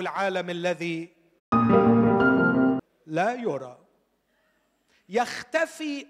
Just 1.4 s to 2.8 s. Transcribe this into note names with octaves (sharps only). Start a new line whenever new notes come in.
A#2 D#6
G3 A#3
A#2
G3 A#3
C3 F6
F3 A#3
C3